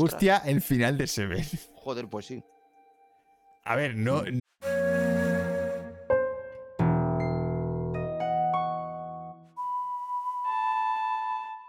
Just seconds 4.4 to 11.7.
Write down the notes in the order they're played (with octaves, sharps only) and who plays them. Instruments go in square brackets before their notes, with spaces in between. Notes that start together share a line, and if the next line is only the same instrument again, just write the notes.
[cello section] F2 A#3 [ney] C#5
[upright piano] C5
[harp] E1
C7
D#5
F#5
C#6
[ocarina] B5
[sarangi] A5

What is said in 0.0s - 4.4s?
angustia, el final de Seven. Joder, pues sí. A ver, no, Mm.